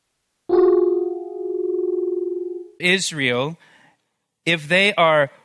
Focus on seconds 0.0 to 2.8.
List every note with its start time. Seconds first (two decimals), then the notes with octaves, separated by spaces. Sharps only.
0.49 F4 F#4 G#4